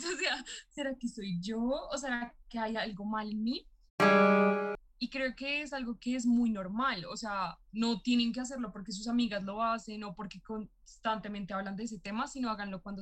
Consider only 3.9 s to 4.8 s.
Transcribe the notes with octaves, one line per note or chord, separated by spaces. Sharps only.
G3 G#3